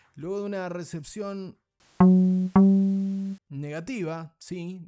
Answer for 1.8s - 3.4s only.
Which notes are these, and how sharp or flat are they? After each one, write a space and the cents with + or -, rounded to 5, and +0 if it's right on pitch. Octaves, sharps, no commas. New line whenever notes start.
F#3 -5
G3 -15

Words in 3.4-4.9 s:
negativa, sí,